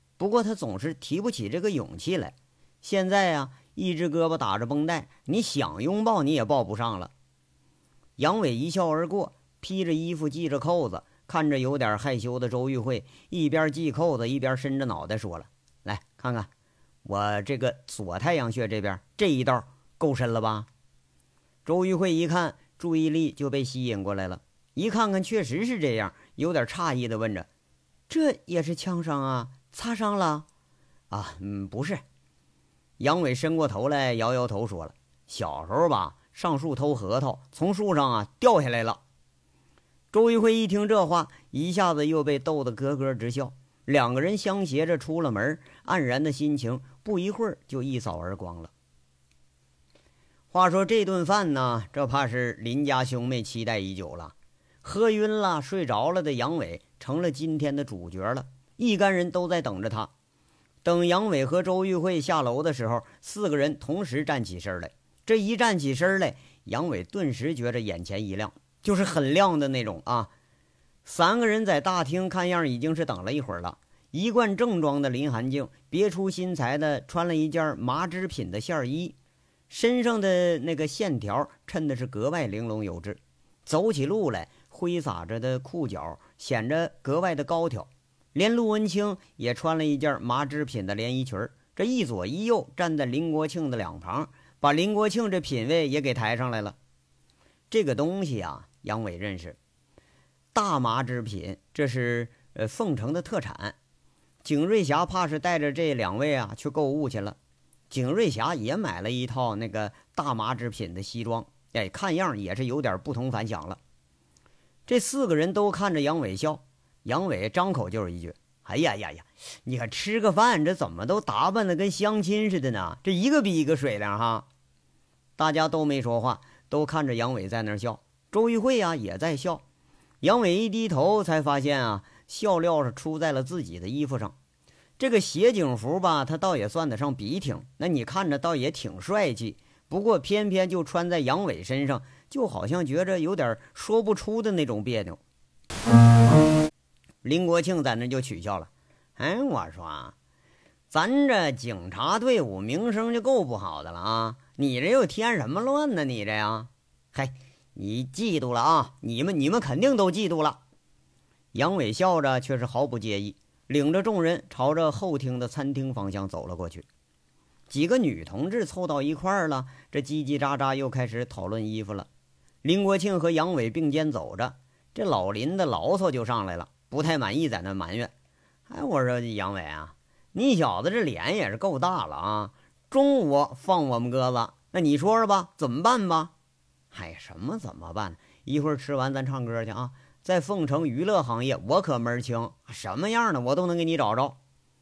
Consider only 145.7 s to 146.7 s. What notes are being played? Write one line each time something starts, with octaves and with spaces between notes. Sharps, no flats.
A#2 A#3
D#3